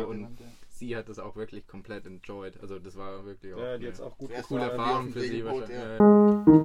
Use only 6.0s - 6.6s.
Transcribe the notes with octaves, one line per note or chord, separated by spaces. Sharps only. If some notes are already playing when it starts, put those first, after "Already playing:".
Already playing: G#3
D#3